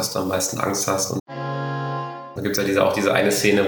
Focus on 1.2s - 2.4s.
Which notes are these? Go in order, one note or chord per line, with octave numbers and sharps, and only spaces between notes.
C#3 A#3 C4 C#4 F4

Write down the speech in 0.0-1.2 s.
was du am meisten Angst hast. Und